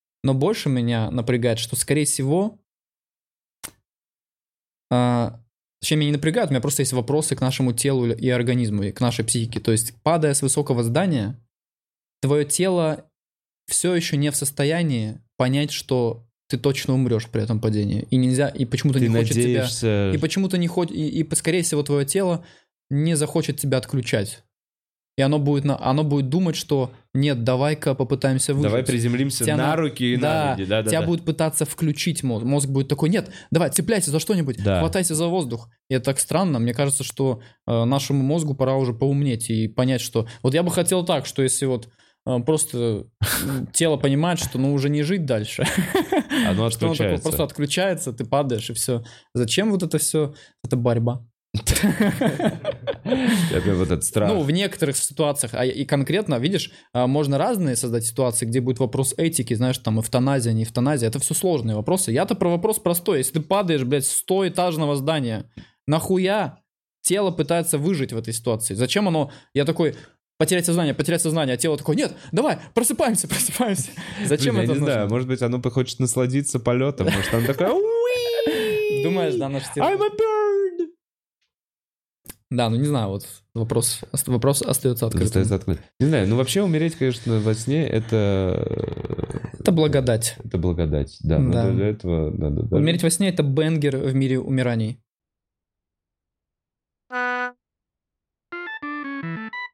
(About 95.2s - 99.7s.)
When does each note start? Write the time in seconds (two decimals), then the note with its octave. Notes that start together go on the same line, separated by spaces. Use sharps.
97.13 B3 F#6
98.52 F4
98.67 A5
98.83 D4
99.04 C#4
99.23 E3
99.36 A3
99.53 B5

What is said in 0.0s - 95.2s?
Но больше меня напрягает, что, скорее всего, а, точнее, меня не напрягает, у меня просто есть вопросы к нашему телу и организму, и к нашей психике. То есть, падая с высокого здания, твое тело все еще не в состоянии понять, что ты точно умрешь при этом падении. И нельзя, и почему-то не хочет тебя... надеешься... И почему-то не хочет, и, и, скорее всего, твое тело не захочет тебя отключать. и оно будет, на, оно будет думать, что нет, давай-ка попытаемся выжить. Давай приземлимся Тебя на на- руки и да, на ноги. Да, да, тебя да. будет пытаться включить мозг. Мозг будет такой, нет, давай, цепляйся за что-нибудь, Да. хватайся за воздух. И это так странно. Мне кажется, что э, нашему мозгу пора уже поумнеть и понять, что... Вот я бы хотел так, что если вот э, просто м, тело понимает, что ну уже не жить дальше, Оно что оно такое отключается. просто отключается, ты падаешь и все. Зачем вот это все? Это борьба. Это вот этот страх. Ну, в некоторых ситуациях, а и конкретно, видишь, а, можно разные создать ситуации, где будет вопрос этики, знаешь, там, эвтаназия, не эвтаназия, это все сложные вопросы. Я-то про вопрос простой. Если ты падаешь, блядь, с 100-этажного здания, нахуя тело пытается выжить в этой ситуации? Зачем оно, я такой, потерять сознание, потерять сознание, а тело такое, нет, давай, просыпаемся, просыпаемся. Зачем Блин, это я нужно? знаю, может быть, оно хочет насладиться полетом, может, оно такое... «Уи! Думаешь, да, наш тело- I'm a bird! Да, ну не знаю, вот вопрос, вопрос остается открытым. Остается открыт. Не знаю, ну вообще умереть, конечно, во сне это... Это благодать. Это благодать, да. но Да. для этого надо... даже- Умереть во сне— это бенгер в мире умираний.